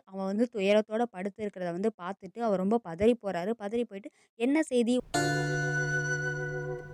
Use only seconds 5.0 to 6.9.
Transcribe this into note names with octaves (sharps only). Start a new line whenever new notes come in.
D3 F4 F#4 B4 F#6